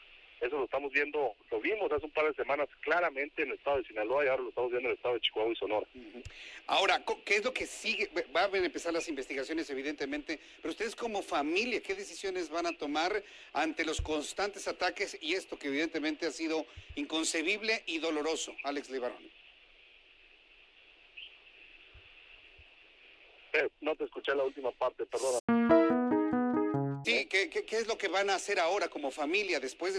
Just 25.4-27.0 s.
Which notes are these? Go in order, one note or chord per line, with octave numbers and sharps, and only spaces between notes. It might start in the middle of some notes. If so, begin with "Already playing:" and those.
A#3
E4 A#4 E5
B3
D#4 G#4
B3
D#4 G#4
C#3